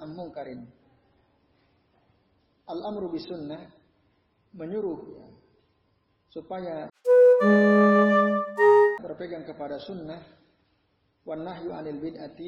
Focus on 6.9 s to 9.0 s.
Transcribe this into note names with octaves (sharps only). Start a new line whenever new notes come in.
B4
G#3 D5
G#4 A#5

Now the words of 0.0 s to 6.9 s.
an munkarin. Al amru bis sunnah menyuruh ya, supaya